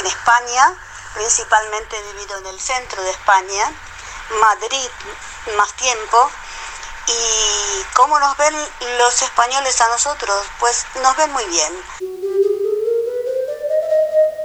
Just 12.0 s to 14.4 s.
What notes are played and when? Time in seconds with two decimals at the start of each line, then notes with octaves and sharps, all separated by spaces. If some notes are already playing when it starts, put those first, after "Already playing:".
12.01 F#4
12.22 G4
12.42 G#4
12.63 A4
12.84 A#4
13.06 B4
13.26 C5
13.47 D5
13.69 D#5
13.81 E5
13.89 D#5
14.11 D#5